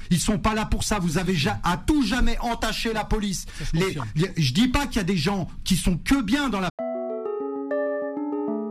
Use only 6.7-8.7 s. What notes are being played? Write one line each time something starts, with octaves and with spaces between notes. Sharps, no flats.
B3 E5
F#4
A4
G#4
C#4
C#4
G#4 D5
G#4
C#4
D4
G#4
A3